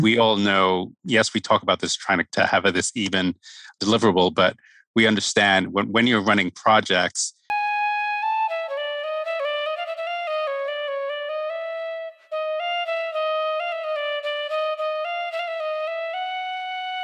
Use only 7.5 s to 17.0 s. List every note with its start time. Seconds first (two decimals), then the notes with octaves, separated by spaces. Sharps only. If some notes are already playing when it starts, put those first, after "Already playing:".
Already playing: G#5
8.23 A5
8.49 E5
8.69 C#5
8.77 D5
9.04 D#5
9.25 E5
9.40 C#5
9.45 D5
9.66 D#5
9.77 F5
9.87 E5
9.97 E5
10.07 F5
10.27 D#5
10.47 C#5
10.68 D5
10.88 C#5
11.09 D5
11.29 D#5
11.50 E5
12.32 D#5
12.60 F5
12.86 E5
13.13 D#5
13.60 F5
13.72 E5
13.84 D#5
13.96 D5
14.23 D5
14.50 D#5
14.78 D#5
15.05 F5
15.32 E5
15.39 F5
15.48 E5
15.60 D#5
15.87 E5
16.14 F#5